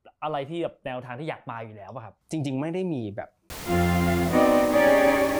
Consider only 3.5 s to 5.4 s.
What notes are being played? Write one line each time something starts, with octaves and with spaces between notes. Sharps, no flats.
F2 C4 F4 F5
B3 C4 D#4 F#4 D5 D#5
C#4 D#4 G4 G#4 C#5 D5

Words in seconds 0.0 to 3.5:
อะไรที่แบบแนวทางที่อยากมาอยู่แล้วป่ะครับ จริง ๆ ไม่ได้มีแบบ